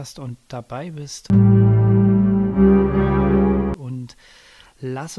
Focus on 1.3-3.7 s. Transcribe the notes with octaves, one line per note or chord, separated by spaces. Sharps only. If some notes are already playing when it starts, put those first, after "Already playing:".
Already playing: A1 A2 G3
C#2 C#3 G3
G3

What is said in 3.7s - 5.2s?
und lass